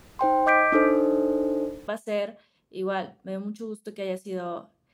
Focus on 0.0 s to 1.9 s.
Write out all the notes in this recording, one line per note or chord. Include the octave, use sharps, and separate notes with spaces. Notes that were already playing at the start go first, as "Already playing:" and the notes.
D#4 C5 G5 C6
D#5 D6 G6 B6 D7
D4 D#4 A4 C5